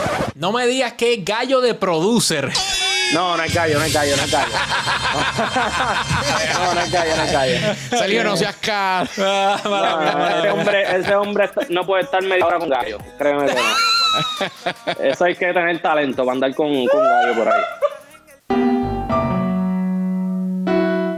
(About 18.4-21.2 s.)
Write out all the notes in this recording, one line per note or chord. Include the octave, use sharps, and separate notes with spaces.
A#3 B3 G4
G1
E2 C3 A#3 E5 A#5 D6
F#3
E4 F#4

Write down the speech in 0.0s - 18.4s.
no me digas que es gallo de producer. No, no es gallo, no es gallo, no es gallo. no, no es gallo, no es gallo. Salió, no seas caro. ese hombre, ese hombre no puede estar media hora con gallo. Créeme que no. Eso hay que tener talento para andar con, con gallo por ahí.